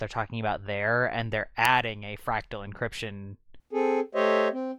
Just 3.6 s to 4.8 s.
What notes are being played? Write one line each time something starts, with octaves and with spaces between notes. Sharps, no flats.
C4 G#4 A4
A3 G4 C5 C#5 D#5 E5
C4